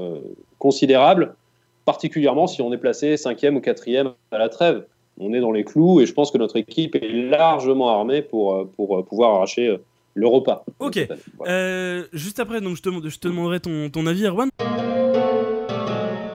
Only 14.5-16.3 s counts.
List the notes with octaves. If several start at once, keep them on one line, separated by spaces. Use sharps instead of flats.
G#3 A#3
A#3 C4
A3 B3
G3 A3
F#3 G#3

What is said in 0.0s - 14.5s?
considérable, particulièrement si on est placé cinquième ou quatrième à la trêve. On est dans les clous et je pense que notre équipe est largement armée pour, pour pouvoir arracher le repas. Ok. Euh, juste après, donc je te, je te demanderai ton, ton, avis, Erwan.